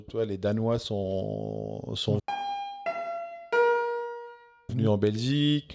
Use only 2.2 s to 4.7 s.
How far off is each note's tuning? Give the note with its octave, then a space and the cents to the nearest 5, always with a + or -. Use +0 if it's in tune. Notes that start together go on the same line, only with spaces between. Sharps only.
G5 +40
F5 -45
A#4 +30